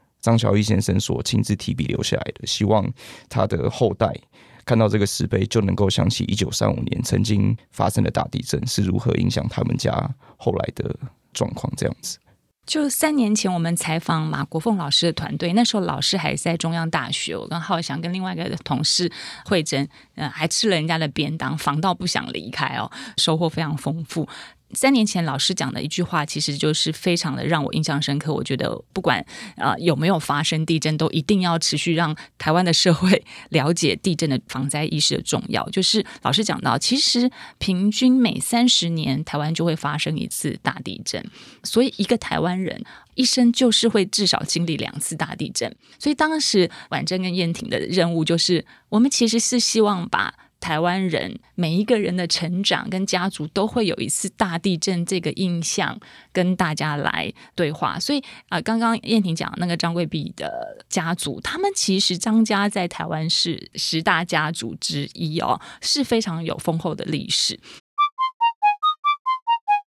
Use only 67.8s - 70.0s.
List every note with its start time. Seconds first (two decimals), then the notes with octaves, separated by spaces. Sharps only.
67.98 D6
68.19 C6
68.41 A#5
68.63 G#5
68.83 D#6
69.05 D6
69.26 C6
69.47 A#5
69.68 G#5